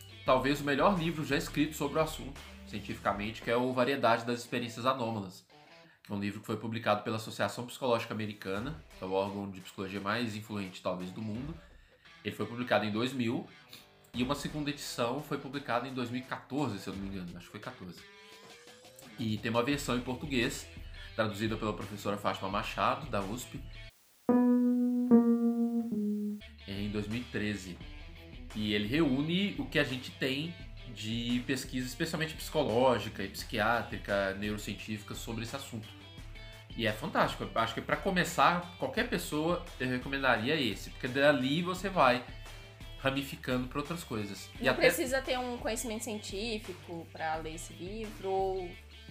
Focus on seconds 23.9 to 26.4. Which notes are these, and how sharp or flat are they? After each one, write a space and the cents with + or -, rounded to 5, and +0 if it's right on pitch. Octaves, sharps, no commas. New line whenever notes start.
B3 -10
A#3 +10
G#3 +5